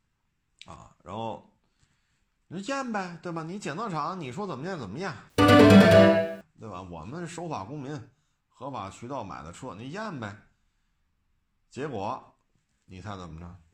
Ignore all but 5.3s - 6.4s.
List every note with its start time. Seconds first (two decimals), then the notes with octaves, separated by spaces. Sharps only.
5.38 B3 D4
5.48 B3 D4
5.59 A3 C4
5.70 G3 B3
5.80 F3 A3
5.91 E3 G3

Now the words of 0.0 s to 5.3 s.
啊，然后。你验呗，对吧？你检测厂你说怎么验怎么验，